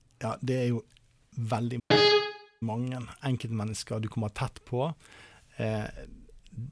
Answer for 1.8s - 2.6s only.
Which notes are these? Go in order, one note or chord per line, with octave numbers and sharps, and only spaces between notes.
G#4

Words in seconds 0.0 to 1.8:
Ja, det er jo veldig